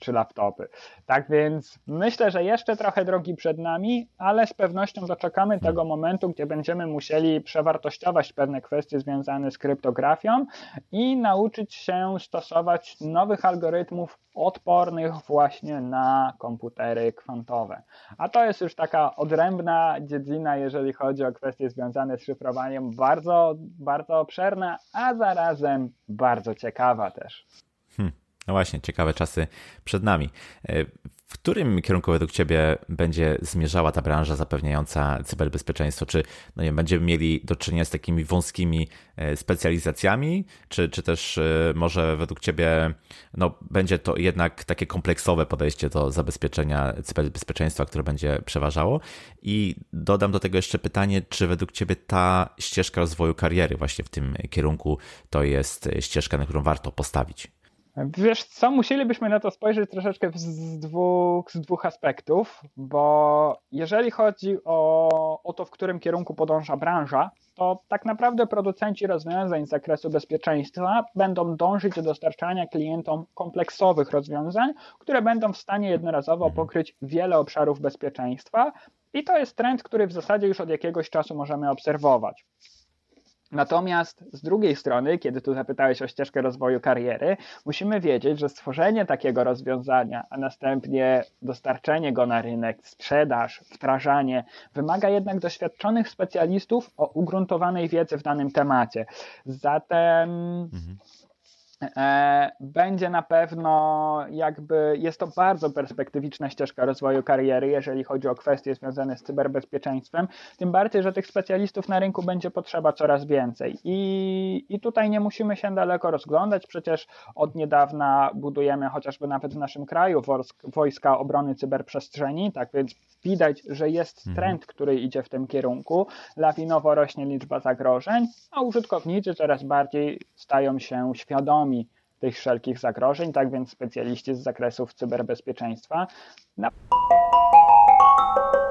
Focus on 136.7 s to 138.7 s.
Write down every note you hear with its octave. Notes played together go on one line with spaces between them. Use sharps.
B5
F5
B5
G#5
A#5
G5
C#6
E6
C#5
C#5